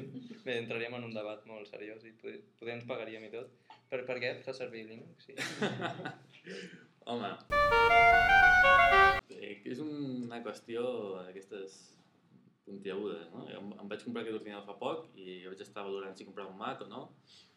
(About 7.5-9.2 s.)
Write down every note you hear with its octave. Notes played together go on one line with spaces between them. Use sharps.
D5
A#4
F5
F#5
G5
F#5
C#5
F5
G4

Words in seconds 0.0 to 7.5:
Bé, entraríem en un debat molt seriós i poder, poder ens pagaríem i tot. Per, per què fa servir Linux? Sí. Home,